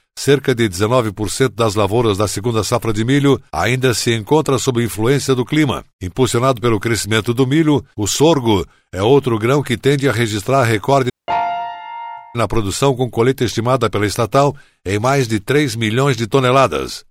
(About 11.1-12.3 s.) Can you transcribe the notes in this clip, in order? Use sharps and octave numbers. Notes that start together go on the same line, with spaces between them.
F5 A5 A#5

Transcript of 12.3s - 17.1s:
na produção com colheita estimada pela estatal em mais de 3 milhões de toneladas.